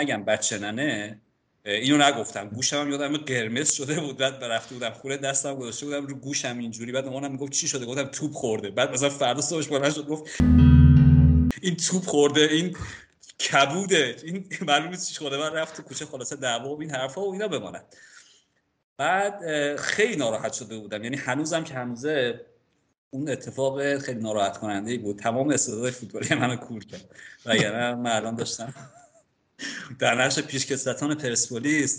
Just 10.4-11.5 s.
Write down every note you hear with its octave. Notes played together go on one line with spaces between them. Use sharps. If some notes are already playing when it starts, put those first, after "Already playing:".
Already playing: D#2 G#3 B3
C#3
D#2